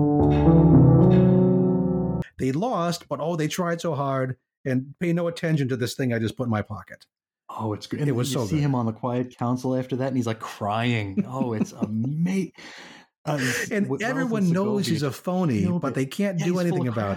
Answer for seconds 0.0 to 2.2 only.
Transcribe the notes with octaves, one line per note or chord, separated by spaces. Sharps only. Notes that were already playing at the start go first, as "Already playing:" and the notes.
Already playing: D3
D2
E3
C3
F#3